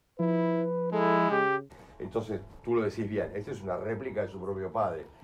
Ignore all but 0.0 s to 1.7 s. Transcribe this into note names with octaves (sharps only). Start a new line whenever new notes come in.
F3 E4 B4
G#3 E4 A4
C#3 G4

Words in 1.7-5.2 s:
Entonces tú lo decís bien, esta es una réplica de su propio padre,